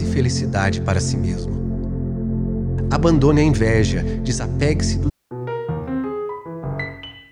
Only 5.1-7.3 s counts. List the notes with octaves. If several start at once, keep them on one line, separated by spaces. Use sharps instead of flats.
B2
A#4
D#2
C4
G#4
B5
E3
F#1
B6
F#7